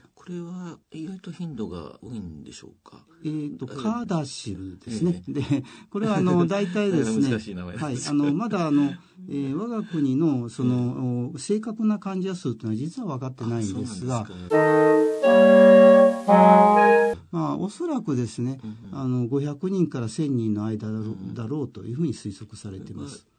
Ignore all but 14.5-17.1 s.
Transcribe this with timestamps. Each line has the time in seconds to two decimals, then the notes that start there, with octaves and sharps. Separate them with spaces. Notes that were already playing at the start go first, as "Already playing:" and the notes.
14.51 D#3 D#4 A4 D#5
15.23 G3 A#3 C#5
16.28 F#3 G#3
16.76 A#4 G#5